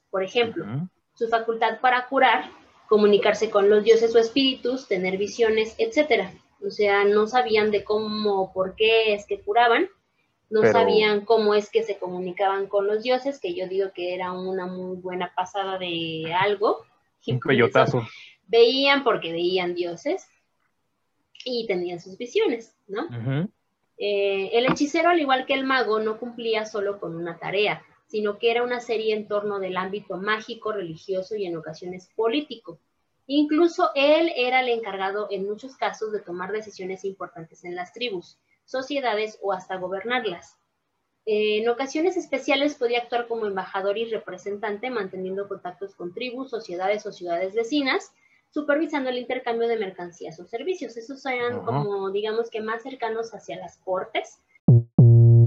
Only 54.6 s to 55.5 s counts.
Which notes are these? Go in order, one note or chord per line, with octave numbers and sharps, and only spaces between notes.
A#2
A#2